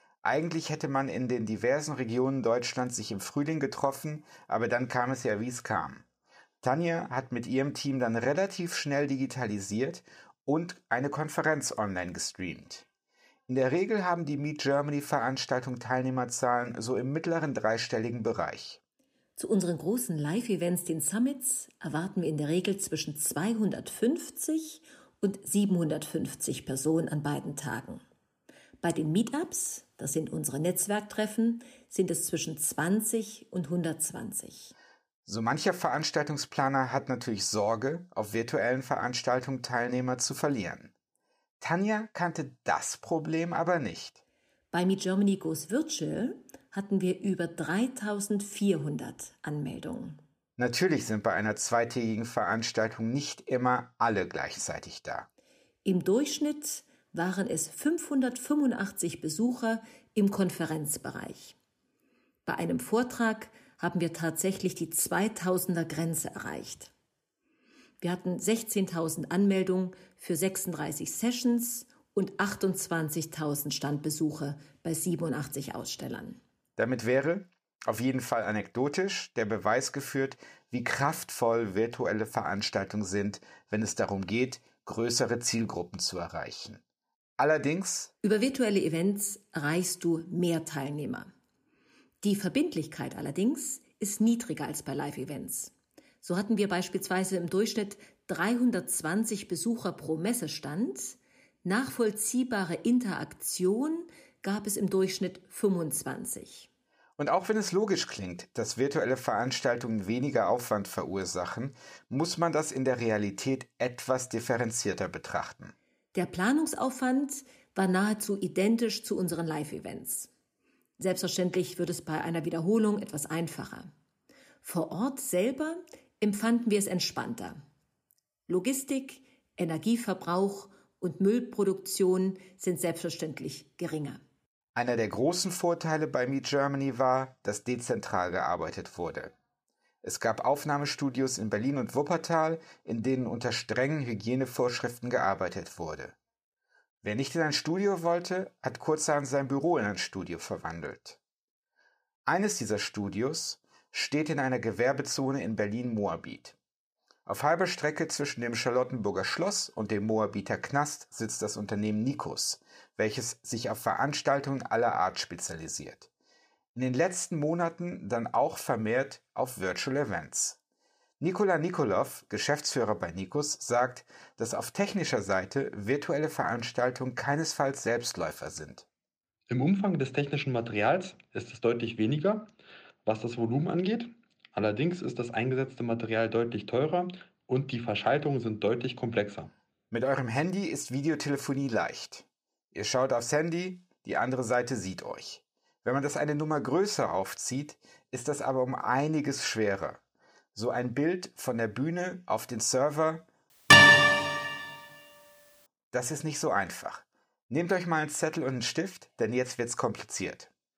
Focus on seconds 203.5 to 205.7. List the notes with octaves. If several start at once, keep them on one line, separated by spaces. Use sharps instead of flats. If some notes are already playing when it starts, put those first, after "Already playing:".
D5 A#5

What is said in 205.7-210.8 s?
das ist nicht so einfach. Nehmt euch mal einen Zettel und einen Stift, denn jetzt wird's kompliziert.